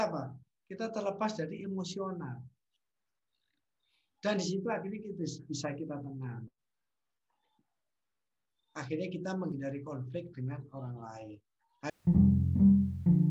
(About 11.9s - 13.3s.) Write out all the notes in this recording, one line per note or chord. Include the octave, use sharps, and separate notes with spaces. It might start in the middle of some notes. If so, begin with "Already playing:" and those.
F3
F2 C3 G3
A3
G3
D3 F3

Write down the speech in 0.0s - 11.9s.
apa? Kita terlepas dari emosional. Dan di situ akhirnya kita bisa kita tenang. Akhirnya kita menghindari konflik dengan orang lain. Nah,